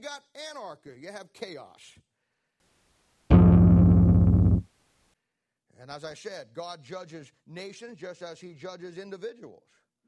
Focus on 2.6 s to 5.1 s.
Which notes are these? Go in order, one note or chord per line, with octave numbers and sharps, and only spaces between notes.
B1 F2 G#2 F3